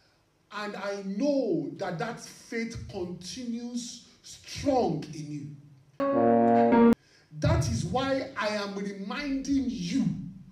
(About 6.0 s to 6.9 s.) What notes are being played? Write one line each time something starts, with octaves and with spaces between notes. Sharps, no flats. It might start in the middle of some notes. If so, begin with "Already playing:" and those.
Already playing: C#4
A#2
A#3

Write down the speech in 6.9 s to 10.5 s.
That is why I am reminding you